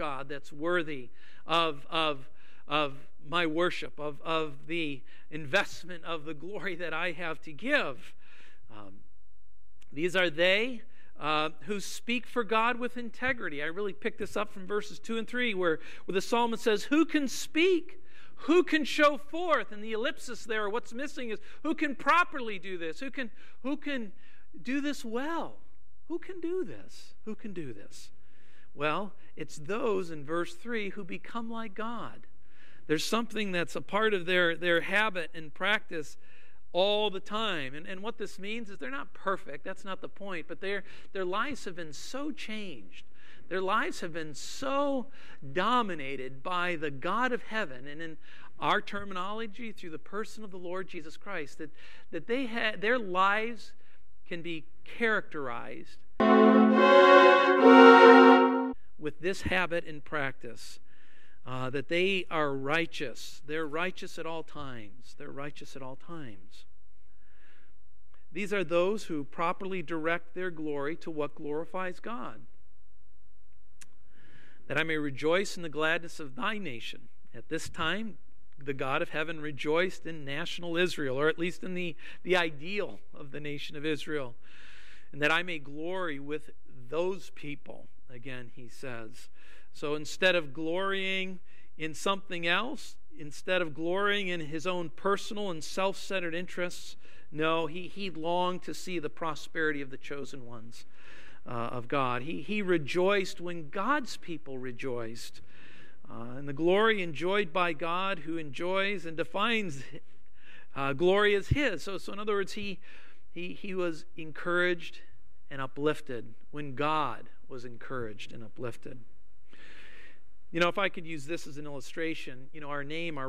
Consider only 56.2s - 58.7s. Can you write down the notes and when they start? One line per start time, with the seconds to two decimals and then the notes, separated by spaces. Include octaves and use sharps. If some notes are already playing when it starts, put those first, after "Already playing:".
Already playing: A3 C4 F#4
56.74 C#4 F#4 C5
57.60 C4 F#4 A#4